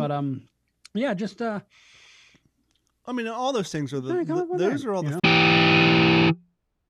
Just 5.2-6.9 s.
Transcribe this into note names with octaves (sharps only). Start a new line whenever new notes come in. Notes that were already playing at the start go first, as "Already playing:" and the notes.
E3 G4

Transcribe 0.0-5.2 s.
But um, yeah, just uh. I mean, all those things are the, the those that, are all the know?